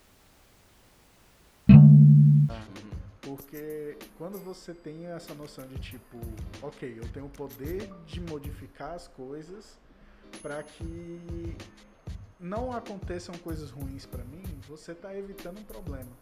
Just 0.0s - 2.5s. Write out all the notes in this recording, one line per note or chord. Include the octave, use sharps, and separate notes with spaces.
D3 E3 G#3 A3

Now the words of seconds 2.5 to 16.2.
Uhum. Porque quando você tem essa noção de tipo, ok, eu tenho o poder de modificar as coisas para que não aconteçam coisas ruins para mim, você está evitando um problema.